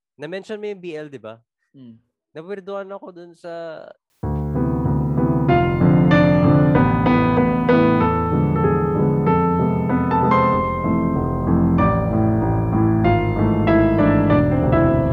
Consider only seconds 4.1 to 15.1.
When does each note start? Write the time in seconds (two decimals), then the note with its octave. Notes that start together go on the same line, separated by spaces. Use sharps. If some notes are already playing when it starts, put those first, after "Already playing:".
4.23 D2
4.54 C3 E3 B3
4.85 D2
5.17 C3 E3 B3
5.48 F1 F4 F5
5.80 F2 D3 F3
6.11 F1 D4 D5
6.43 F2 D3 F3
6.75 A1 B3 B4
7.06 A2 E3 B3 B4
7.37 A1 B3 B4
7.69 A2 E3 B3 B4
8.00 E2 A4
8.31 D3 F3 G#3 B3
8.56 A4
8.64 E2 G#4
8.95 D3 F3 G#3 B3
9.26 F2 A4
9.59 C3 G#3 B3
9.89 F2 B3 B4
10.11 A4 A5
10.21 C3 G#3 B3
10.31 C5 C6
10.53 F1
10.84 F2 E3 A3
11.15 F1
11.47 F2 E3 A3
11.78 A1 D5 D6
12.10 A2 E3
12.41 A1
12.73 A2 E3
13.04 G#1 F4 F5
13.36 G#2 E3 A3
13.67 G#1 E4 E5
13.98 G#2 E3 A3 D4 D5
14.30 E1 D4 D5
14.51 C4 C5
14.62 D2 C3
14.72 E4 E5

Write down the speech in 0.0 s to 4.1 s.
na-mention mo yung BL, di ba? Mm. Nawirduhan ako dun sa